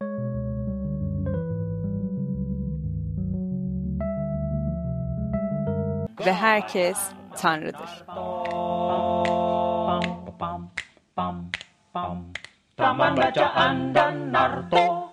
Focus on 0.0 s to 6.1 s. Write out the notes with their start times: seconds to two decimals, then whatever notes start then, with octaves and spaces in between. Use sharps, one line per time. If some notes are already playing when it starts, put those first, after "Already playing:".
0.01 G#3 C#5
0.18 B2
0.34 C#2
0.50 C#2
0.67 G3
0.85 D3
1.01 F#2
1.17 F#2
1.26 C5
1.33 E3 B4
1.50 G#2
1.68 G#1
1.84 G3
2.00 F#3
2.17 C#3
2.34 C#2
2.51 C#2
2.67 D#3
2.84 G2
3.01 G1
3.17 F#3
3.34 F#3
3.51 C#3
3.67 D2
3.84 D2
4.00 G3 E5
4.17 D3
4.34 D2
4.51 D2
4.68 F3
4.84 C3
5.01 C2
5.18 G#3
5.34 G3 E5
5.51 D3
5.67 F#2 A#4